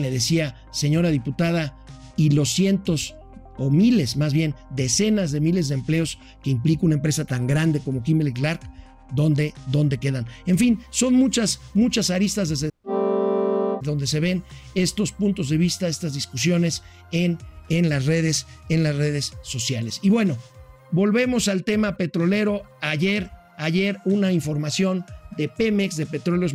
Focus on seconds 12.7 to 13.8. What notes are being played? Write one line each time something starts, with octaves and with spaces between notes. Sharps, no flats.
G3 A3 C4 G4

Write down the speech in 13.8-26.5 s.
donde se ven estos puntos de vista, estas discusiones en, en las redes, en las redes sociales. Y bueno, volvemos al tema petrolero. Ayer, ayer una información de Pemex, de Petróleos